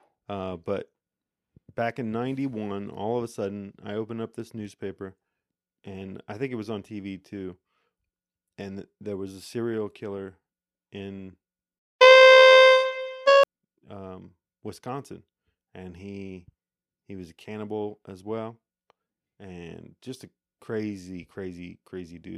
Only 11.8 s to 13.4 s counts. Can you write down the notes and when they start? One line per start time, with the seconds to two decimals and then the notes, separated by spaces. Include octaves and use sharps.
12.01 C5
13.27 C#5